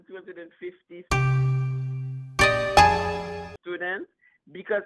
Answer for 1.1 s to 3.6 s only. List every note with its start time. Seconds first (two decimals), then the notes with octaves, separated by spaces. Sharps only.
1.11 C3 G4
2.39 A#2 G4 D5 D#5
2.77 F2 G#4 G#5 A5 B5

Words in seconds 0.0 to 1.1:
250